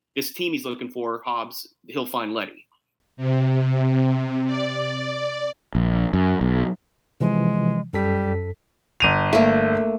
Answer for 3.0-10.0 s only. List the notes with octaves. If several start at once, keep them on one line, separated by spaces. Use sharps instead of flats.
C3
D5
A#1
F#2
B1
C3 E3 F3 G#3
F#2 G3 A4 B6
G1 D#7 F7
A3 A#3 E5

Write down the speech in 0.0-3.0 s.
this team he's looking for, Hobbs, he'll find Letty.